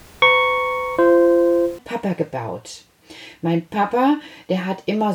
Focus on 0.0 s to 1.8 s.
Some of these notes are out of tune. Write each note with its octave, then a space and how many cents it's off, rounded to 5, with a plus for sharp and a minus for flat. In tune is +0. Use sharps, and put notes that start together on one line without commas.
B4 +45 A#5 +0 C#6 +0
F4 -35 C5 -15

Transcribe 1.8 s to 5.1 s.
Papa gebaut. Mein Papa, der hat immer